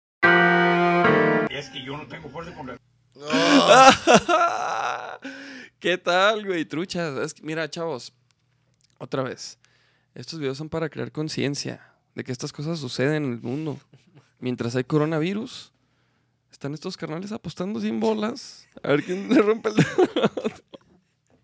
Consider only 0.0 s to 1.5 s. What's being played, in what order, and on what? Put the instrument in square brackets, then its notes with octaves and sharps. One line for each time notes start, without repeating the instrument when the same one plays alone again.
[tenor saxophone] F3 [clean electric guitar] G4 A#4 F#5
[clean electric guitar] D#3 G3 A#3 [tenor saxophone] A3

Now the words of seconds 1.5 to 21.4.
Es que yo no tengo fuerza con la... ¿Qué tal, güey? Truchas. Es que, mira, chavos. Otra vez. Estos videos son para crear conciencia de que estas cosas suceden en el mundo. Mientras hay coronavirus, están estos carnales apostando sin bolas. A ver quién le rompe el dedo.